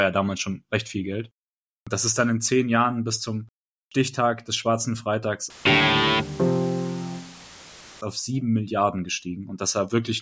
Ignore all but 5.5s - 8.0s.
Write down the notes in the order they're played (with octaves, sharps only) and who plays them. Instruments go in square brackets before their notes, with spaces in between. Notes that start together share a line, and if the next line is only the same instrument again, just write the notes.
[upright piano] D#2 D3 G3 [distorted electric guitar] A2
[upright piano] C3 F3 C4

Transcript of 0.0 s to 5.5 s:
ja damals schon recht viel Geld. Das ist dann in zehn Jahren bis zum Stichtag des Schwarzen Freitags